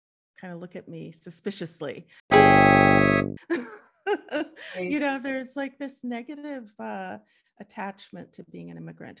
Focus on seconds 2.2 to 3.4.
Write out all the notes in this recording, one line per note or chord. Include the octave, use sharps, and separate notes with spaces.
G1 G#4 C#5 E5 G5 D#6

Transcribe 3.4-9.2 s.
you know, there's like this negative uh, attachment to being an immigrant.